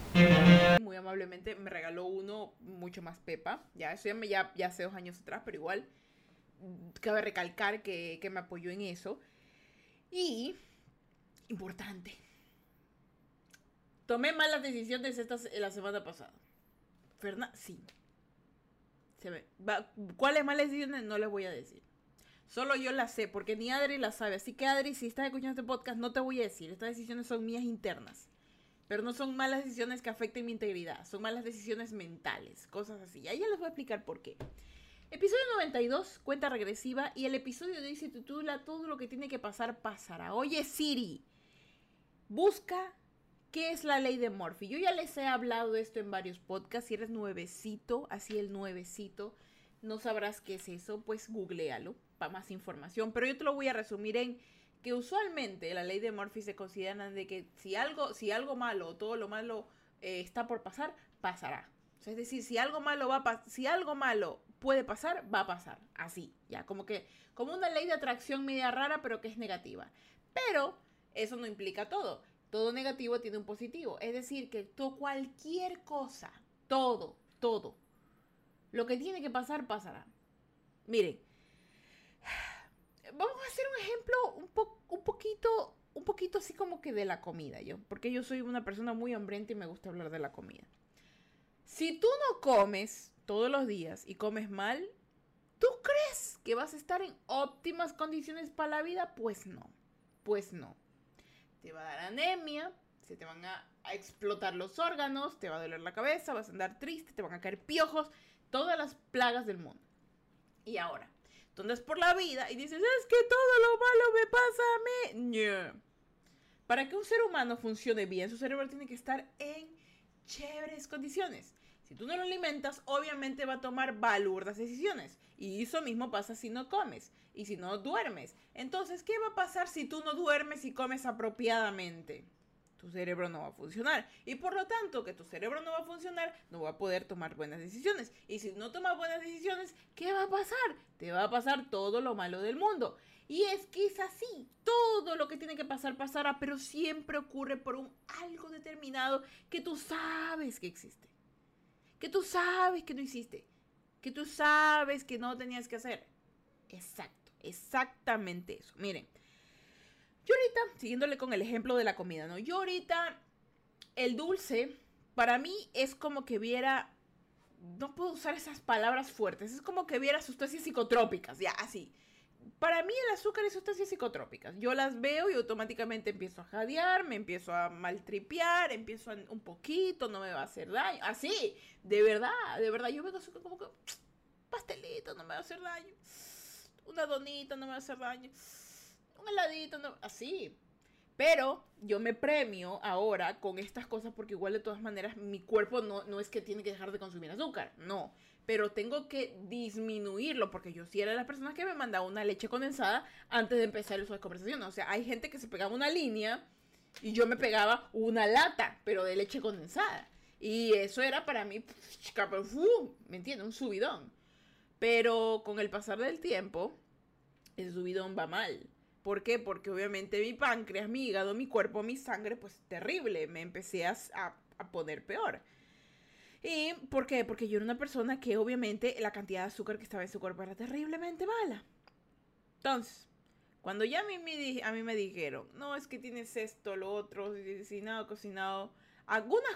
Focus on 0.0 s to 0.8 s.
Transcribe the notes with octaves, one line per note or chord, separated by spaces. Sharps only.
F3
D#3
F3